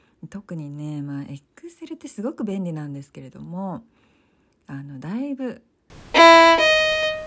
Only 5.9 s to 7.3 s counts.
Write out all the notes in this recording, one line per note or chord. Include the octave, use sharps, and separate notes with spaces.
E4
D#5